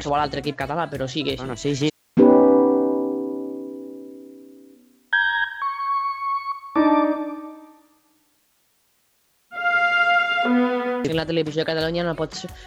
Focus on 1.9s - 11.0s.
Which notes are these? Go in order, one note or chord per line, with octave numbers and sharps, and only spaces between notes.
B3 C#4 D#4 G4 B4
A#5 G6 G#6
C#6
D4 D#4 A5 D6
F5
B3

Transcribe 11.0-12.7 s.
Si en la televisió de Catalunya no pots